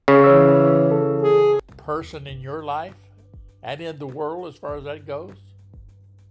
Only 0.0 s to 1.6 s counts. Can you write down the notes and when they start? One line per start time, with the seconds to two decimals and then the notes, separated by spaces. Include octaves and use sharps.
0.08 C#3
0.24 E3 C#5 E6
0.91 A4
1.23 G#4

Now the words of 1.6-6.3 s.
person in your life? and in the world as far as that goes?